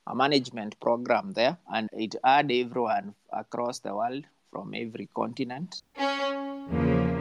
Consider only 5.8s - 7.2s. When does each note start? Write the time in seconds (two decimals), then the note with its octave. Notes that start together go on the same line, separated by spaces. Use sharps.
5.99 C#4
6.70 E2 C#3 F3 A#3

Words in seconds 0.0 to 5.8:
management program there, and it had everyone across the world from every continent.